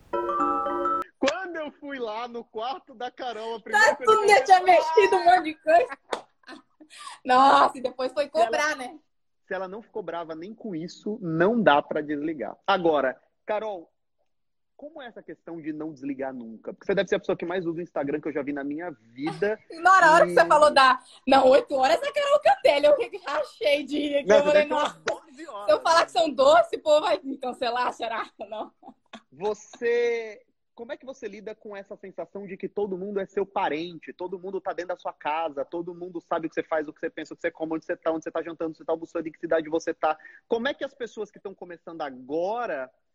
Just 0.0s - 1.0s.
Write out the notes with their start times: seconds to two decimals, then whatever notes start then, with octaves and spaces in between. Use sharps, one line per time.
0.13 F4 A#4 C#5
0.29 D6
0.39 D4 E6
0.66 F4 C#5
0.85 E6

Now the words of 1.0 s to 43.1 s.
Quando eu fui lá no quarto da Carol, a primeira tá, coisa. Tu tinha mexido um monte de coisa. Nossa, e depois foi cobrar, ela, né? Se ela não ficou brava nem com isso, não dá para desligar. Agora, Carol, como é essa questão de não desligar nunca? Porque você deve ser a pessoa que mais usa o Instagram que eu já vi na minha vida. Na hora e... que você falou da. Não, 8 horas é Carol Cantelli. Eu achei de ir aqui. Não, eu falei, nossa. Se eu falar que são doce, pô, vai me cancelar, será? Não. Você. Como é que você lida com essa sensação de que todo mundo é seu parente, todo mundo tá dentro da sua casa, todo mundo sabe o que você faz, o que você pensa, o que você come, onde você tá, onde você tá jantando, onde você tá almoçando, em que cidade você tá? Como é que as pessoas que estão começando agora.